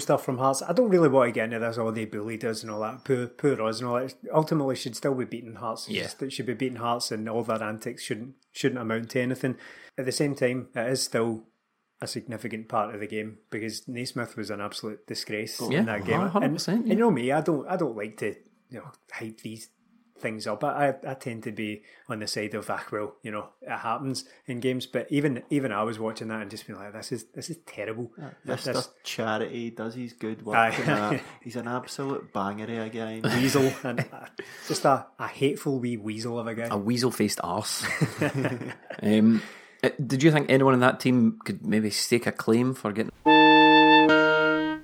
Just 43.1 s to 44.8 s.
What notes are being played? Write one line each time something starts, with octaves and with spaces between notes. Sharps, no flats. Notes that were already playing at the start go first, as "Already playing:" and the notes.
D#3 A5
D#4 F6